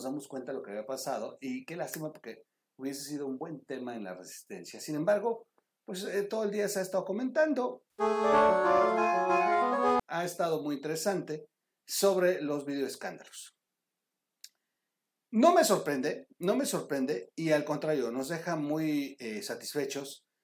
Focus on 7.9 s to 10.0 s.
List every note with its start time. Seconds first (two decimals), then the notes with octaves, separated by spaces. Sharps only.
8.00 A3 G#4
8.16 A3
8.24 D5
8.32 D4 C#5
8.48 F#3
8.64 F4 D5
8.80 A3 F5
8.97 F4 G#5
9.13 F#3
9.29 F4 G#5
9.39 F#5
9.45 G#3
9.51 F5
9.61 B3
9.72 B3 C#5
9.83 G#4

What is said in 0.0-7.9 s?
damos cuenta de lo que había pasado y qué lástima porque hubiese sido un buen tema en la resistencia. Sin embargo, pues eh, todo el día se ha estado comentando,